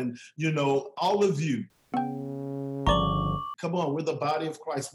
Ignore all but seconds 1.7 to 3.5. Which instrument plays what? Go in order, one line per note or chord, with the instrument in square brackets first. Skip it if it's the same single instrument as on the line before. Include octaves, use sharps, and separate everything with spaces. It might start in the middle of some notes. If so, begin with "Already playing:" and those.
[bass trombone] C#3 [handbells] B3 G5
[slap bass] G1 D3 F3 [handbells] D5 A#5 [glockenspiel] C#6 D6 F#7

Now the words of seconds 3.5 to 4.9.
Come on, we're the body of Christ.